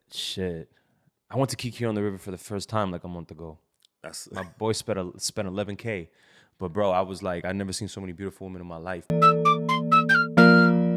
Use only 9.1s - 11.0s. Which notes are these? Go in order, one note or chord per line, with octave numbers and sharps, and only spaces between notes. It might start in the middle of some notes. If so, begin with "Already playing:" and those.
Already playing: E3 A#3 A4 D5
E6
D6
C6
E6
G6
F6
F3 A#3 F4 A#4 D5 F6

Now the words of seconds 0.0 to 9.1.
Shit. I went to Kiki on the River for the first time like a month ago. That's My boy spent a, spent 11k, but bro, I was like, I never seen so many beautiful women in my life,